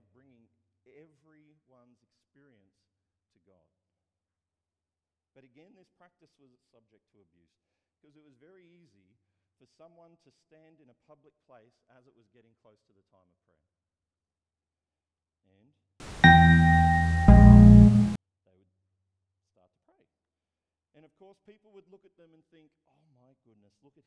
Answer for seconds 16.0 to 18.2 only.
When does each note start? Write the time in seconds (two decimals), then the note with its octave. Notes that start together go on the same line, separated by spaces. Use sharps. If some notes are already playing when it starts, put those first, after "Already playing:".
16.24 E2 G5 A#6
17.28 A#1 G#3